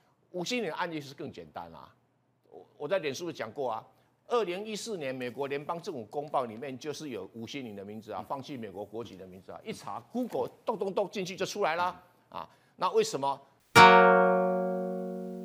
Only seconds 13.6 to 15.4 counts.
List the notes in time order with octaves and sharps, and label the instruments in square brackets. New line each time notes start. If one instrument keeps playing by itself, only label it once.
[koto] F#3 A#3 A#4